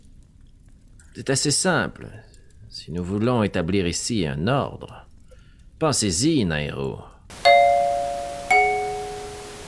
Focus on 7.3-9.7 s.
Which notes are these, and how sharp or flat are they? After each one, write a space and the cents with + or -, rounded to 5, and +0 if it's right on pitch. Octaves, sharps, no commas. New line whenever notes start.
C#5 +45 F5 +0
G#4 +0 F#5 +0